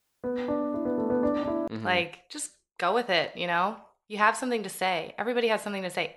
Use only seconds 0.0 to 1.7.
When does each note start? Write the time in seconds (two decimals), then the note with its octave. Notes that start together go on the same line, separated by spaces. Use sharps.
0.24 B3
0.48 D4
0.74 E4
0.85 B3
0.98 A3
1.10 B3
1.23 D4
1.43 D4
1.47 E4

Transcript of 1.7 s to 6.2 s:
Mhm. Like, just go with it, you know? You have something to say. Everybody has something to say.